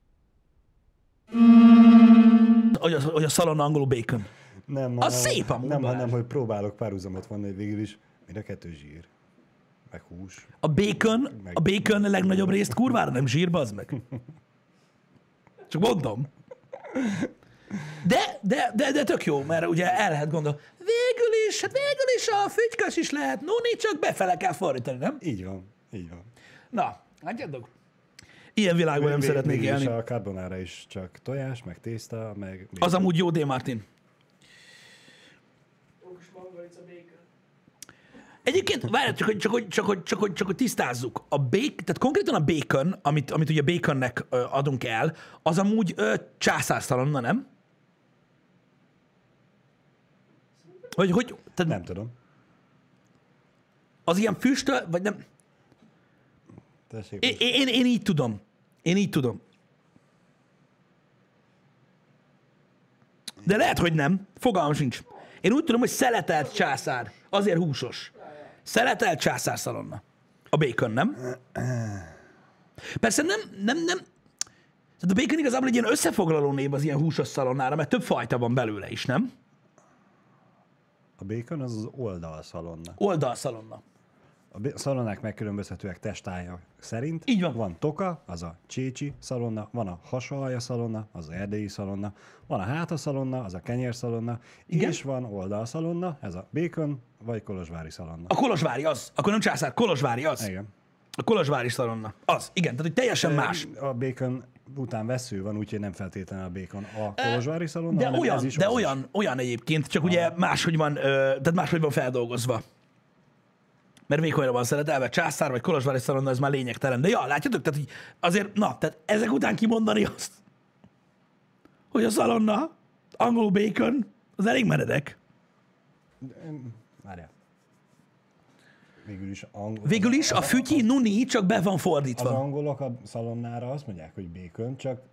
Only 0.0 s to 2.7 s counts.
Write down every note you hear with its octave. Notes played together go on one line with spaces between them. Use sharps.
A3 A#3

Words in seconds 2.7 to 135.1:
hogy, az, hogy a szalonna angolul bacon. Nem, Az hanem- szép amúgy, Nem, hanem, hogy próbálok párhuzamot vonni, hogy végül is a kettő zsír. Meg hús. A bacon, a bacon a legnagyobb részt kurvára nem zsír, bazd meg. Csak mondom. De, de, de, de tök jó, mert ugye el lehet gondolni. Végül is, hát végül is a fügykös is lehet nuni, csak befele kell fordítani, nem? Így van. Így van. Na, látjátok? Ilyen világban nem szeretnék élni. A carbonara is csak tojás, meg tészta, meg... Az amúgy jó, D. Martin. Egyébként, várj, csak hogy, csak, hogy, csak, hogy, csak, hogy, csak hogy tisztázzuk. A bacon, tehát konkrétan a bacon, amit, amit ugye baconnek adunk el, az amúgy ö, császárszalonna, nem? Hogy, hogy, tehát Nem tudom. az ilyen füstöl, vagy nem? Tessék, Én, én, én így tudom. Én így tudom. De lehet, hogy nem. Fogalmam sincs. Én úgy tudom, hogy szeletelt császár. Azért húsos. Szeletelt császár szalonna. A bacon, nem? Persze nem, nem, nem. Tehát a bacon igazából egy ilyen összefoglaló név az ilyen húsos szalonnára, mert több fajta van belőle is, nem? A bacon az az oldalszalonna. Oldalszalonna. A szalonnák megkülönbözhetőek testája szerint. Így van. Van toka, az a csécsi szalonna, van a hasalja szalonna, az erdélyi szalonna, van a háta szalonna, az a kenyér szalonna, Igen. és van oldalszalonna, ez a bacon vagy kolozsvári szalonna. A kolozsvári az. Akkor nem császár, kolozsvári az. Igen. A kolozsvári szalonna. Az. Igen, tehát hogy teljesen más. A bacon után vesző van, úgyhogy nem feltétlenül a bacon a kolozsvári szalonna, De olyan, ez is de olyan, olyan egyébként, csak ugye máshogy van, tehát máshogy van feldolgozva. Mert vékonyra van szeretelve, császár vagy kolozsvári szalonna, ez már lényegtelen. De ja, látjátok, tehát így azért, na, tehát ezek után kimondani azt, hogy a szalonna, angolul bacon, az elég meredek. Várjál. Végül is angol... Végül is a fütyi nuni csak be van Az fordítva. angolok a szalonnára azt mondják, hogy bacon, csak